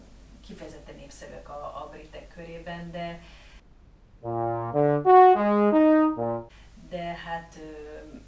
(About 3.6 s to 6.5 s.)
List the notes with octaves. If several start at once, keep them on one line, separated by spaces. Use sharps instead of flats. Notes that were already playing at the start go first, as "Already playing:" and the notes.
A#2
D3
F#4
G#3
D#4
A#2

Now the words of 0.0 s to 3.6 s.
kifejezetten népszerűek a, a britek körében, de,